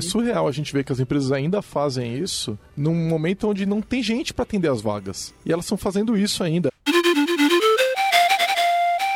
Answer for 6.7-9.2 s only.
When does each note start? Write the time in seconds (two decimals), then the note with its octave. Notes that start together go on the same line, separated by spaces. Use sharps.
6.87 D4
6.92 F4
7.04 F4
7.15 D4
7.27 F4
7.37 D4
7.49 F4
7.61 A4
7.77 C5
7.96 G5
8.12 F5
8.29 G5
8.39 F5
8.48 G5
8.56 F5
8.99 G5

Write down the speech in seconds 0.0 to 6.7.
É surreal a gente ver que as empresas ainda fazem isso num momento onde não tem gente para atender as vagas. E elas estão fazendo isso ainda.